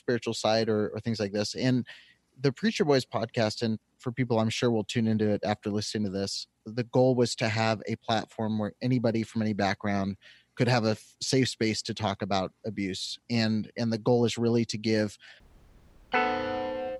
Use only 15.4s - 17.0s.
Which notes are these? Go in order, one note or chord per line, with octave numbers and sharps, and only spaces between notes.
B3 A4 C5 F#5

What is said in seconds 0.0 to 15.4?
spiritual side or, or things like this? And the Preacher Boys podcast, and for people I'm sure will tune into it after listening to this, the goal was to have a platform where anybody from any background could have a safe space to talk about abuse. And and the goal is really to give